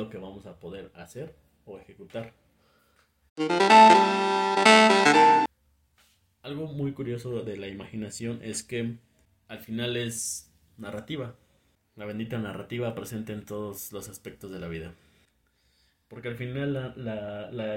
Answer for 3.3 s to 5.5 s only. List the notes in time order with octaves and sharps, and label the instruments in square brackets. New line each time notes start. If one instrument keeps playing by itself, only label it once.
[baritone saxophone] D#3
F3
G3
[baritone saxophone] A3 [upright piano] A5
[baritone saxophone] F3
G3
G3
A3
G3
D3
[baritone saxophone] D#3 [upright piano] A5